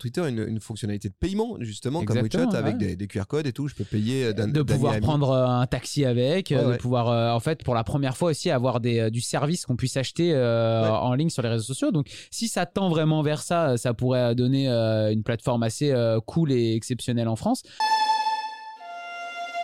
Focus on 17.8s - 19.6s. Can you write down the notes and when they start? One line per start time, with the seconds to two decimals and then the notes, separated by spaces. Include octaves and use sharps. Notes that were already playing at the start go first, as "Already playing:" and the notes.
Already playing: A5
18.82 F5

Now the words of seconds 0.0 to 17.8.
Twitter une, une fonctionnalité de paiement, justement, comme WeChat, avec des, des QR codes et tout. Je peux payer d'un de pouvoir ami. prendre euh, un taxi avec, euh, Ouais, de ouais. pouvoir euh, en fait pour la première fois aussi avoir des, euh, du service qu'on puisse acheter euh, Ouais. en ligne sur les réseaux sociaux. Donc si ça tend vraiment vers ça, euh, ça pourrait donner euh, une plateforme assez euh, cool et exceptionnelle en France.